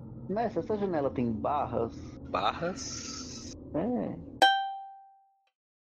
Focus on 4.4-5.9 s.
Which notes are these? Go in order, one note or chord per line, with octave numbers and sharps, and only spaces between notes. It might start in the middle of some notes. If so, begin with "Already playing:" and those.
G5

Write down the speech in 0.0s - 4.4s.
Mestre, essa janela tem barras? Barras, É.